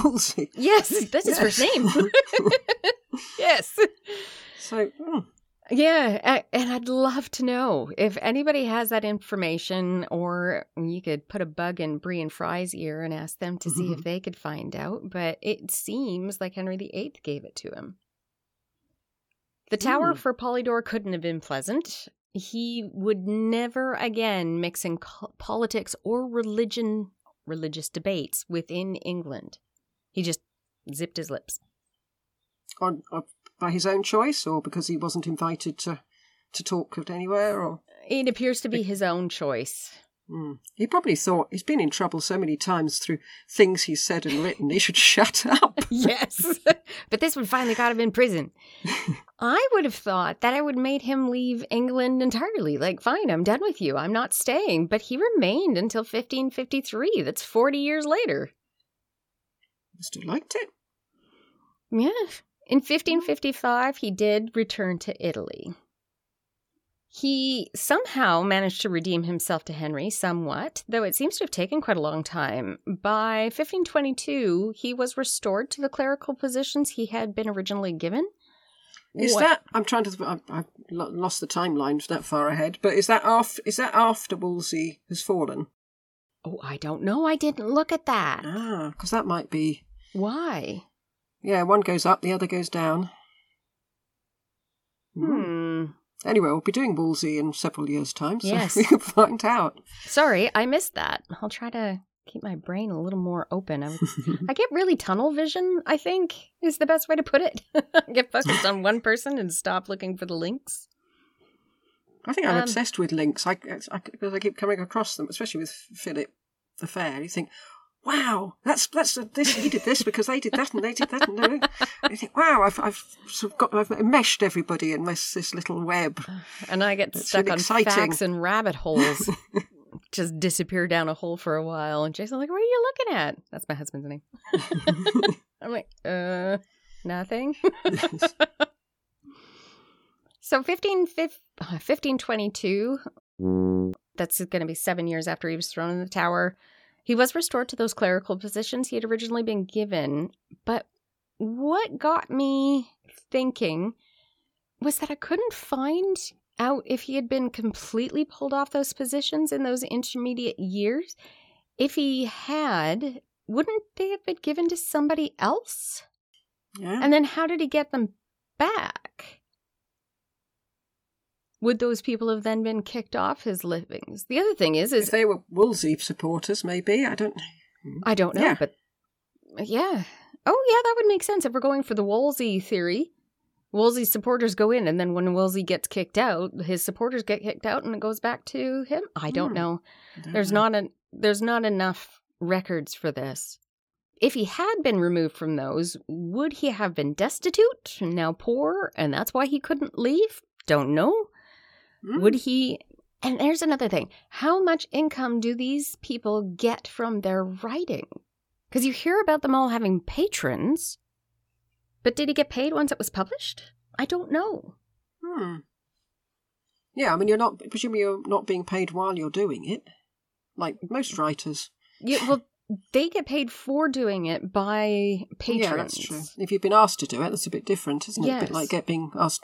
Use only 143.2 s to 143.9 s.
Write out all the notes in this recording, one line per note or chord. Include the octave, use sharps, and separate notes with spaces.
F#2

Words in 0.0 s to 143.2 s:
Wolsey. Yes, that's his first name. yes. So, mm, Yeah, and I'd love to know if anybody has that information, or you could put a bug in Brie and Fry's ear and ask them to see if they could find out. But it seems like Henry VIII gave it to him. The tower Hmm. for Polydore couldn't have been pleasant. He would never again mix in politics or religion, religious debates within England. He just zipped his lips. By his own choice, or because he wasn't invited to to talk anywhere, or It appears to be his own choice. mm. he probably thought he's been in trouble so many times through things he's said and written. He should shut up. yes. but this one finally got him in prison. I would have thought that I would have made him leave England entirely. Like, fine, I'm done with you. I'm not staying. But he remained until 1553. That's 40 years later. Must have liked it. Yeah. In 1555, he did return to Italy. He somehow managed to redeem himself to Henry somewhat, though it seems to have taken quite a long time. By 1522, he was restored to the clerical positions he had been originally given. Is What- that I'm trying to? I've, I've lost the timeline that far ahead. But is that after? Is that after Wolsey has fallen? Oh, I don't know. I didn't look at that. Ah, because that might be. Why? Yeah, one goes up, the other goes down. Hmm. Hmm. Anyway, we'll be doing Wolsey in several years' time, so Yes. we can find out. Sorry, I missed that. I'll try to keep my brain a little more open. I, I get really tunnel vision, I think, is the best way to put it. I get focused on one person and stop looking for the links. I think I'm Um, obsessed with links. I, I, because I keep coming across them, especially with Philip the Fair. You think, wow, that's that's this. He did this because they did that and they did that. And they, you think, wow, I've I've sort of got I've meshed everybody in this this little web. And I get It's stuck on exciting. facts and rabbit holes. Just disappear down a hole for a while. And Jason's like, what are you looking at? That's my husband's name. I'm like, uh, nothing. so 15, fif- uh, 1522,